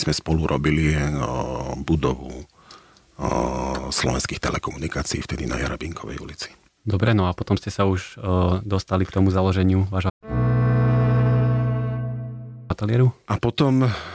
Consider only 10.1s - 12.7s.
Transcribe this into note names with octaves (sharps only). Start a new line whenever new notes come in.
B1 A3